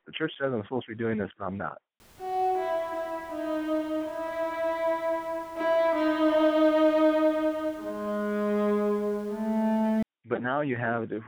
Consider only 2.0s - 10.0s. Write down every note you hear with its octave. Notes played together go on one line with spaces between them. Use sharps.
F#4
E4
E4
D#4
E4
E4
D#4
G#3
A3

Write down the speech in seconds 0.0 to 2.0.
The church says I'm supposed to be doing this, but I'm not.